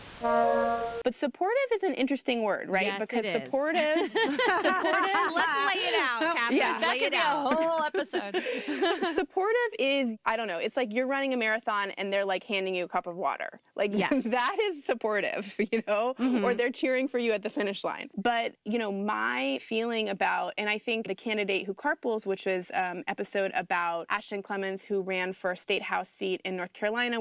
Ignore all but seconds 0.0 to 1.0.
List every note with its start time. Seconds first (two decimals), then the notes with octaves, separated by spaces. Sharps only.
0.23 A#3 D#5
0.43 C#5
0.53 A#3
0.63 A#4
0.83 A#4